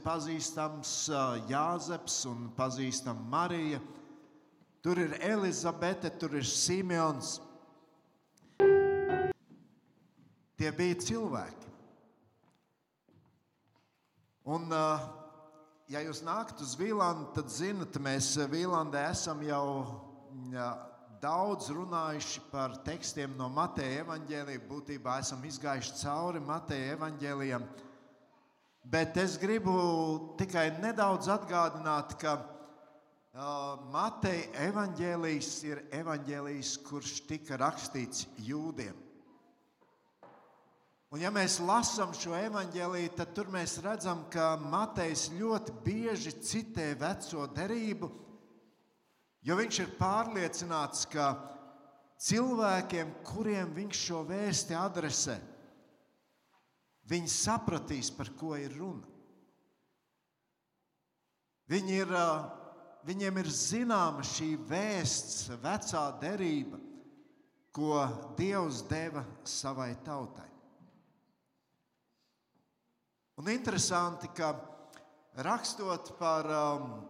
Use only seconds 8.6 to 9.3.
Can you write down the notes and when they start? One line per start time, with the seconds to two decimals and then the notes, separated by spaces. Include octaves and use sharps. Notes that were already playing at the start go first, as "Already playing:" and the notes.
Already playing: F#4 G4
9.09 F#4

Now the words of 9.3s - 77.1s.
Tie bija cilvēki. Un, ja jūs nākat uz Vīlandu, tad zinat, mēs Vīlandē esam jau daudz runājuši par tekstiem no Mateja evaņģēlija. Būtībā esam izgājuši cauri Mateja evaņģēlijam. Bet es gribu tikai nedaudz atgādināt, ka uh, Mateja evaņģēlijs ir evaņģēlijs, kurš tika rakstīts jūdiem. Un, ja mēs lasām šo evanģēlīju, tad tur mēs redzam, ka Matejs ļoti bieži citē veco derību, jo viņš ir pārliecināts, ka cilvēkiem, kuriem viņš šo vēsti adresē, viņi sapratīs, par ko ir runa. Viņi ir, viņiem ir zināma šī vēsts, vecā derība, ko Dievs deva savai tautai. Un interesanti, ka rakstot par um,